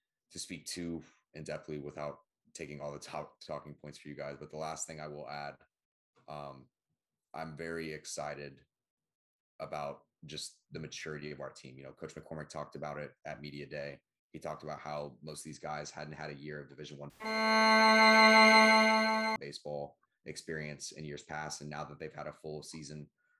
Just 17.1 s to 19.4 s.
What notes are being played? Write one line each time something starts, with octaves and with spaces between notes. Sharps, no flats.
A3 C7